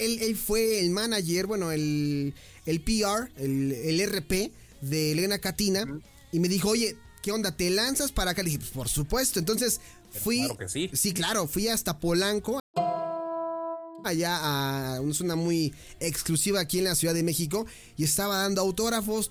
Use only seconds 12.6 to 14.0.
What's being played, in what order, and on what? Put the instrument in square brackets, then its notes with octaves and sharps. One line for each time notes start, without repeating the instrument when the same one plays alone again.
[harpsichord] F3 F4 [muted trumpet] E4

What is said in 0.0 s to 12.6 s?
él, fue el manager, bueno, el, el PR, el, el RP de Lena Katina. Y me dijo, oye, ¿qué onda? ¿Te lanzas para acá? Le dije, pues por supuesto. Entonces fui. Claro que sí. Sí, claro, fui hasta Polanco,